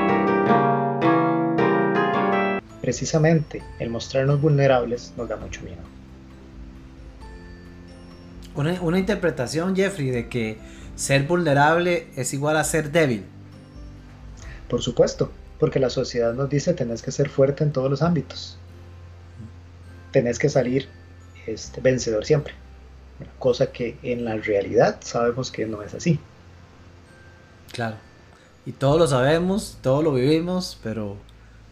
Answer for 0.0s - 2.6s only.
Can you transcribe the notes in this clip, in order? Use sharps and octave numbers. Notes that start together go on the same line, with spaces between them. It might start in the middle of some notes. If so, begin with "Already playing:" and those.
Already playing: G2 E3 G3 A#3 C#4 C#5 E5
G4 A#4
G4 A#4
C#3 G3 A#3 C#4
E3 A#3 C#4
C#3 G3 C4 G4 A#4
F4 G#4
G2 G3 A#3 C#5 F5
E5 G5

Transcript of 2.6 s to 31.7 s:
precisamente el mostrarnos vulnerables nos da mucho miedo. Una, una, interpretación, Jeffrey, de que ser vulnerable es igual a ser débil. Por supuesto, porque la sociedad nos dice tenés que ser fuerte en todos los ámbitos. Tenés que salir este, vencedor siempre. Cosa que en la realidad sabemos que no es así. Claro. Y todos lo sabemos, todos lo vivimos, pero,